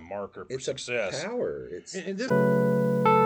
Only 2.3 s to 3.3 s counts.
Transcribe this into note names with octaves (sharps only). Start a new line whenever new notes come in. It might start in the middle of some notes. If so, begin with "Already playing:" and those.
Already playing: C#3 F#3 A3 B4
A4